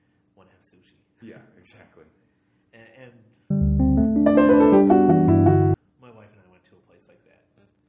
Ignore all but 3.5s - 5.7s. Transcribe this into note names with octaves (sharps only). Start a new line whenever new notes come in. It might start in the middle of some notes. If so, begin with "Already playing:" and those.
Already playing: D3 G3
D2
C4
A3
D4
D5
D4 C5
D4 B4
A4
G3 G4
B3 F#4
E3 F#4
G2 E4
D3 F#4